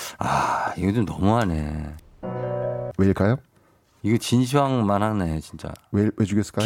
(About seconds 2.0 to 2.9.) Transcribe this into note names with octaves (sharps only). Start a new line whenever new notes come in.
B2 F#3 B3 C5
C5 D5
C#5 D#5